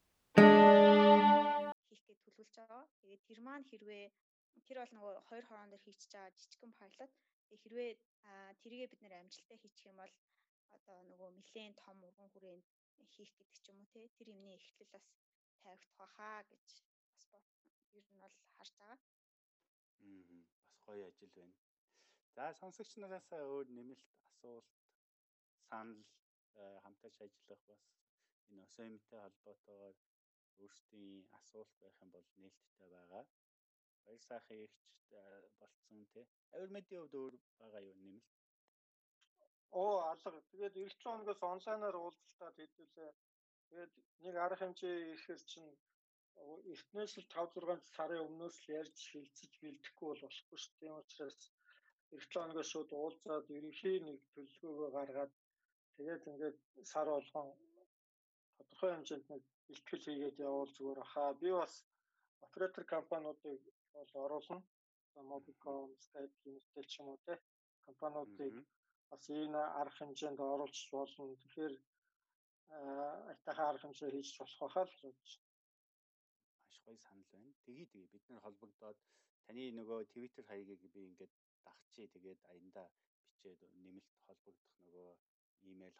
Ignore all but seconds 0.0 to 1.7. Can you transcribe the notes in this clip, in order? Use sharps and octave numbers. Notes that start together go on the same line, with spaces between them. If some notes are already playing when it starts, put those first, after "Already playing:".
G#3 D4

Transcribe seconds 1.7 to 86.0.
хийх гэж төлөвлөж байгаа. Тэгээд тэр маань хэрвээ тэр бол нөгөө хоёр хороон дээр хийчихэж байгаа жижигхэн пайлот. Тэгээд хэрвээ тэрийгэ бид нэр амжилттай хийчих юм бол одоо нөгөө нэлээд том урган хүрээнд хийх гэдэг ч юм уу те тэр юмний эхлэл бас тавигдах байхаа гэж бас ер нь бол харж байгаа. Аа бас гоё ажил байна. За сонсогч нараас өөр нэмэлт асуулт санал хамтарч ажиллах бас энэ ОСМ-тэй холбоотойгоор өөрсдийн асуулт байх юм бол нээлттэй байгаа. Баяр сайхан ягч болцсон тий. Авир медиа хувьд өөр байгаа юу нэмэлт? Оо алга. Тэгээд 9 хоногоос онлайнаар уулзалтад хэдүүлээ. Тэгээд нэг арга хэмжээ ихээр чинь эртнээс л 5 6 сарын өмнөөс л ярьж хилцэж бэлдэхгүй бол болохгүй шүү. Тийм учраас 9 хоногоос шууд уулзаад ерөнхий нэг төлөвлөгөөгөө гаргаад тэгээд ингээд сар болгон тодорхой хэмжээнд нэг ихтгэл хийгээд явуул зүгээр хаа би бас оператор компаниудыг бол оруулна. Mobicom, Skype гэмтэл ч юм уу те компаниудыг бас энэ арга хэмжээнд оруулж болно. Тэгэхээр айтайхан арга хэмжээ хийж болох байхаа л гэж маш гоё санал байна. Тгий тгий бид нар холбогдоод таны нөгөө Twitter хаягийг би ингээд дагчээ тэгээд аянда бичээд нэмэлт холбогдох нөгөө имэйл